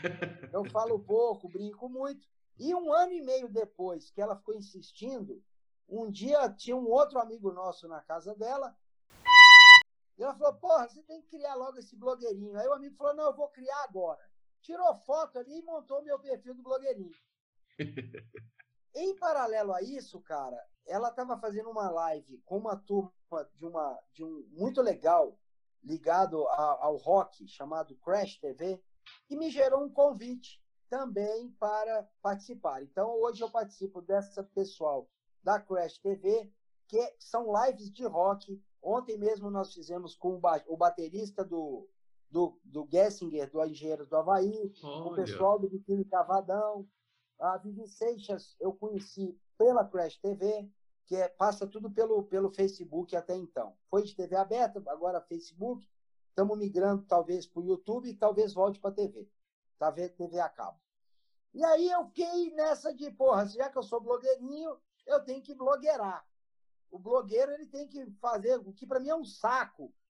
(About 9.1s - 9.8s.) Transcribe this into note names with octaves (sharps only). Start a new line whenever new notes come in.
B5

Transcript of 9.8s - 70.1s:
e ela falou: Porra, você tem que criar logo esse blogueirinho. Aí o amigo falou: Não, eu vou criar agora. Tirou foto ali e montou meu perfil do blogueirinho. em paralelo a isso, cara, ela estava fazendo uma live com uma turma de, uma, de um muito legal ligado a, ao rock chamado Crash TV, que me gerou um convite também para participar. Então, hoje eu participo dessa pessoal da Crash TV, que são lives de rock. Ontem mesmo nós fizemos com o baterista do, do, do Gessinger, do Engenheiro do Havaí, Olha. o pessoal do Biquíni Cavadão. A Vivi Seixas eu conheci pela Crash TV, que é, passa tudo pelo, pelo Facebook até então. Foi de TV aberta, agora Facebook. Estamos migrando talvez para o YouTube e talvez volte para a TV. Tá vendo TV a cabo. E aí eu fiquei nessa de, porra, já que eu sou blogueirinho, eu tenho que blogueirar. O blogueiro ele tem que fazer o que para mim é um saco.